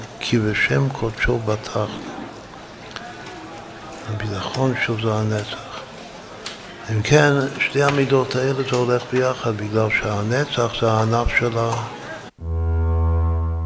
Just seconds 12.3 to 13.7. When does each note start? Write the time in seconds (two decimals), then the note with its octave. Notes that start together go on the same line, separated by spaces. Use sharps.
12.42 E2